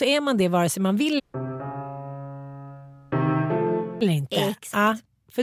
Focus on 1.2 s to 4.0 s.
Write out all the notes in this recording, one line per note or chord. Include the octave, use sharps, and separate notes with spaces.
C3
C#3
C3 D#3
F3 A3